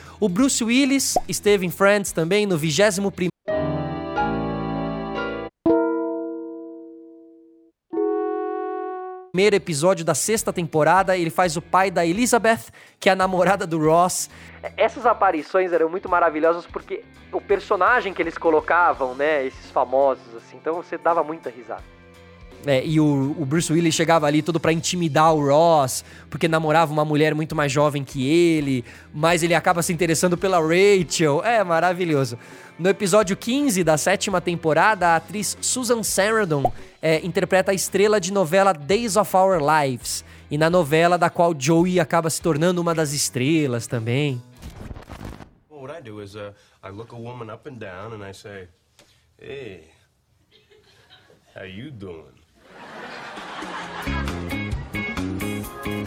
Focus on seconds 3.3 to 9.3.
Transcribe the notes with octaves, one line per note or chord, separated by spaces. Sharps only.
E2 D3 E4 G4 D5 D#5
A1 C#4 A#4 G#5
A#4 B4 C#5
E4 A#4
E4 F#4 G#4